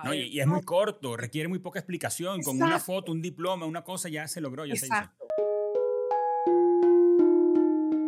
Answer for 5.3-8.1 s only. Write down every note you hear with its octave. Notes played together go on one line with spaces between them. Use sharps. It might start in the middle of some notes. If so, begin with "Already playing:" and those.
Already playing: D#5
G#4
B4
G#5
F4
F4
D#4
D#4
D#4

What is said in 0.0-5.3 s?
No, y, es muy corto, requiere muy poca explicación, con una foto, un diploma, una cosa ya se logró, ya Exacto.